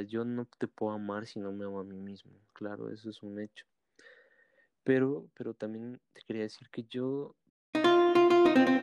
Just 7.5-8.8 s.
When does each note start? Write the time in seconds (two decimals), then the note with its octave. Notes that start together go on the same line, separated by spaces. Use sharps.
7.75 D#4
7.84 F4
8.15 F4
8.30 F4
8.46 D#4
8.56 C4
8.67 C4